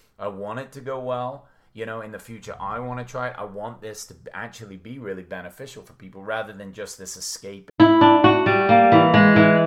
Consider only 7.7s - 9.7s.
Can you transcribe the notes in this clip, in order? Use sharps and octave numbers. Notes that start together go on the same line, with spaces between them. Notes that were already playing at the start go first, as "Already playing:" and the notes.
E4
D4
F#4
G3
A#3
E3
G#3
E3